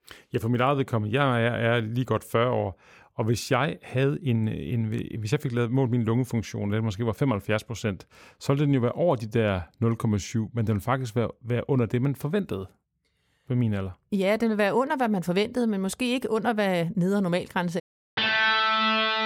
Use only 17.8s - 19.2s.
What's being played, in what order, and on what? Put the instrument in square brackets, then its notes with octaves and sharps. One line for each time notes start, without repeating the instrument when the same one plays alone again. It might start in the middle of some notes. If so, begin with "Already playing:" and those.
[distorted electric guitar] A3